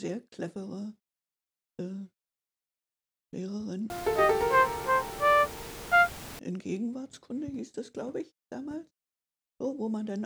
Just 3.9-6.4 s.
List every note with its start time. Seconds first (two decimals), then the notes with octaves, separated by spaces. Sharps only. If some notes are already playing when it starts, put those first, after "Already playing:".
Already playing: F4
4.06 A4
4.18 G4 D#5
4.29 A4
4.41 A#4
4.52 C5
4.88 C5
5.22 D5
5.92 F5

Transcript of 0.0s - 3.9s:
sehr clevere äh, Lehrerin